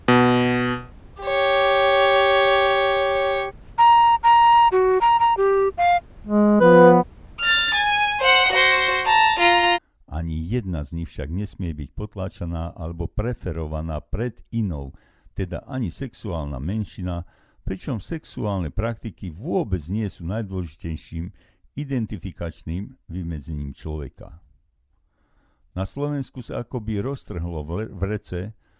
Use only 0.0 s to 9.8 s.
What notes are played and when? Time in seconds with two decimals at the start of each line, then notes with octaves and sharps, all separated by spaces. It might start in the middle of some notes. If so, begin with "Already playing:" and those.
0.08 B2
1.23 G4 C#5
3.78 A#5
4.24 A#5
4.72 F#4
5.01 A#5
5.20 A#5
5.37 G4
5.78 F5
6.26 G#3
6.60 F3 B3 B4
7.40 F6 A6
7.74 G#5
8.20 C5 F#5
8.52 F#4 C5
9.06 A5 A#5
9.39 F4 A#5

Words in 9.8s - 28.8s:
Ani jedna z nich však nesmie byť potláčaná alebo preferovaná pred inou, teda ani sexuálna menšina, pričom sexuálne praktiky vôbec nie sú najdôležitejším identifikačným vymedzením človeka. Na Slovensku sa akoby roztrhlo v rece